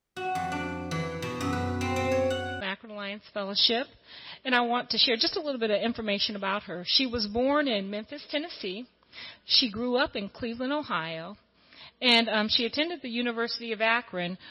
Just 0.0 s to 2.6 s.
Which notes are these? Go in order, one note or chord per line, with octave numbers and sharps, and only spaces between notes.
F#4
F2
D4
E3
B2
F#2
B4
C4
C4
C#5
F#5